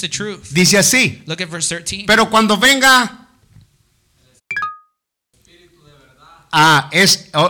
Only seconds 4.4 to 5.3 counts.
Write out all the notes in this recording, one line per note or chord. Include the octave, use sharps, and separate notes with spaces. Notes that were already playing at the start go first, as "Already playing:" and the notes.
D7
G#6
D#6